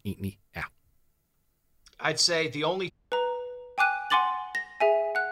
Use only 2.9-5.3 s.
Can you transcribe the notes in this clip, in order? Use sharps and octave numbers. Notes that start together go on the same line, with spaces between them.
B4 A#5
G5 G#5 D6 F#6 D#7
F#5 G#5 C6 D6 A6 F#7
A#6
G#4 E5 G#5
F#5 F#6